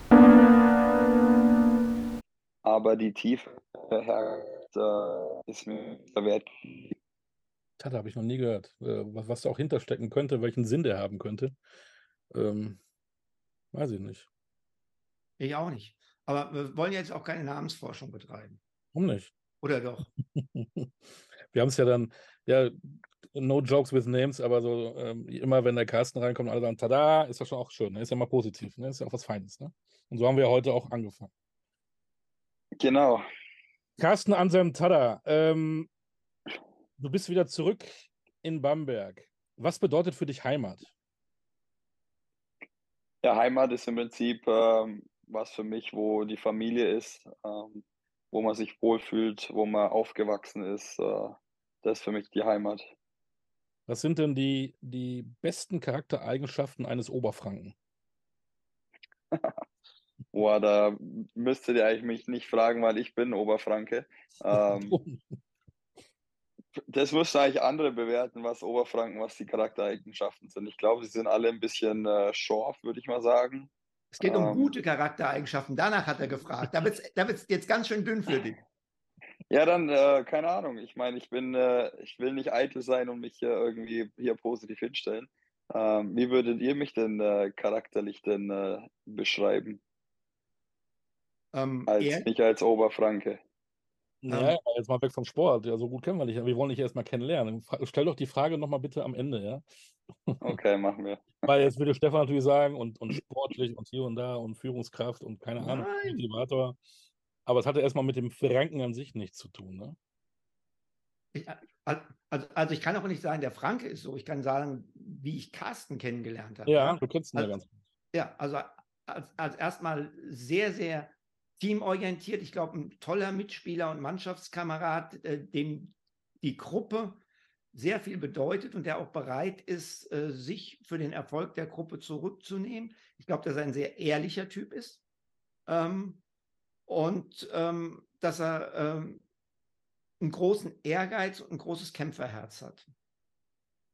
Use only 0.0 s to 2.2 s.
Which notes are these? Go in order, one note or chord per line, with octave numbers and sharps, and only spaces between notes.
A#3 B3 D4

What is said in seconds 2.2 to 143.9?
Aber die Tiefe her ist mir verwehrt. Tada habe ich noch nie gehört. was, was da auch hinterstecken könnte, welchen Sinn der haben könnte. Ähm, weiß ich nicht. Ich auch nicht. Aber wir wollen jetzt auch keine Namensforschung betreiben. Warum nicht? Oder doch? wir haben es ja dann, ja, no jokes with names, aber so ähm, immer, wenn der Carsten reinkommt, alle sagen, tada, ist das schon auch schön, ne? ist ja mal positiv, ne? ist ja auch was Feines. Ne? Und so haben wir heute auch angefangen. Genau. Carsten Anselm Tada, ähm, du bist wieder zurück in Bamberg. Was bedeutet für dich Heimat? Ja, Heimat ist im Prinzip ähm, was für mich, wo die Familie ist, ähm, wo man sich wohlfühlt, wo man aufgewachsen ist. Äh, das ist für mich die Heimat. Was sind denn die, die besten Charaktereigenschaften eines Oberfranken? Boah, da müsstet ihr eigentlich mich nicht fragen, weil ich bin Oberfranke. Ähm, das müssten eigentlich andere bewerten, was Oberfranken, was die Charaktereigenschaften sind. Ich glaube, sie sind alle ein bisschen äh, schorf, würde ich mal sagen. Es geht um ähm, gute Charaktereigenschaften. Danach hat er gefragt. Da wird es da wird's jetzt ganz schön dünn für dich. Ja, dann, äh, keine Ahnung. Ich meine, ich bin, äh, ich will nicht eitel sein und mich äh, irgendwie hier positiv hinstellen. Ähm, wie würdet ihr mich denn äh, charakterlich denn äh, beschreiben? Ähm, als, nicht als Oberfranke. Ja, ähm, jetzt mal weg vom Sport. Ja, so gut kennen wir dich. Wir wollen dich erstmal kennenlernen. Stell doch die Frage nochmal bitte am Ende, ja? Okay, machen wir. Weil jetzt würde Stefan natürlich sagen, und, und sportlich und hier und da und Führungskraft und keine Ahnung, Motivator. Aber es hatte erstmal mit dem Franken an sich nichts zu tun, ne? Ich, also, also, ich kann auch nicht sagen, der Franke ist so. Ich kann sagen, wie ich Carsten kennengelernt habe. Ja, du kennst ihn also, ja ganz gut. Ja, also als, als erstmal sehr, sehr teamorientiert. Ich glaube, ein toller Mitspieler und Mannschaftskamerad, äh, dem die Gruppe sehr viel bedeutet und der auch bereit ist, äh, sich für den Erfolg der Gruppe zurückzunehmen. Ich glaube, dass er ein sehr ehrlicher Typ ist ähm, und ähm, dass er ähm, einen großen Ehrgeiz und ein großes Kämpferherz hat.